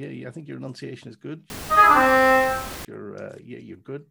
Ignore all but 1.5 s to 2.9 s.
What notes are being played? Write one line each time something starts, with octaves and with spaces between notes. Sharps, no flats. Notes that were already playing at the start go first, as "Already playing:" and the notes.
D#5
G#4
E4
D4
C4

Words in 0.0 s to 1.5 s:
Yeah, yeah, I think your enunciation is good.